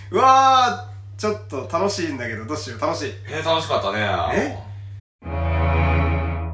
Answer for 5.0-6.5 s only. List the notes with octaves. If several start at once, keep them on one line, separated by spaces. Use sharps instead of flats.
E2 C#3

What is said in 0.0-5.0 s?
うわー、ちょっと楽しいんだけど、どうしよう、楽しい。えー、楽しかったね。え？